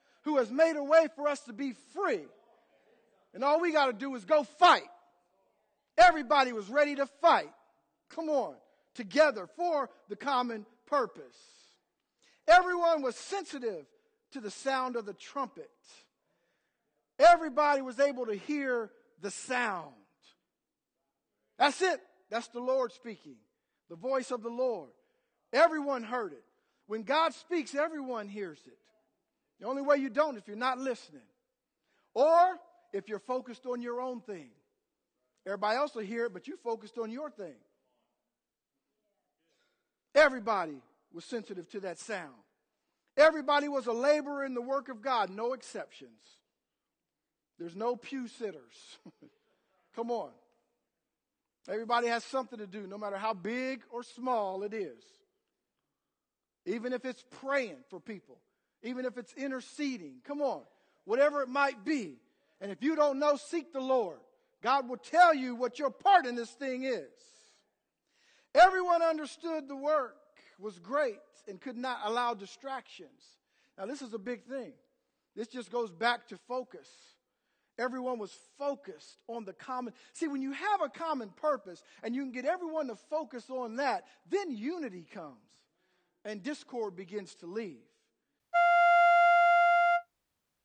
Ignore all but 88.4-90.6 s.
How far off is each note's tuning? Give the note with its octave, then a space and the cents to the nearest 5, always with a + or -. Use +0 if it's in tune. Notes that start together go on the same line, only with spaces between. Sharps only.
F5 -10